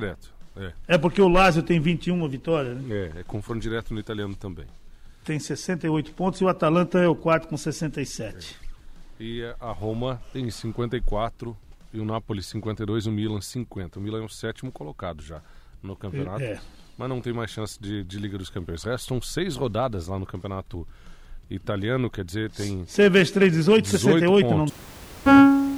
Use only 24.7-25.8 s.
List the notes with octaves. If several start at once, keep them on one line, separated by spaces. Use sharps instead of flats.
C#4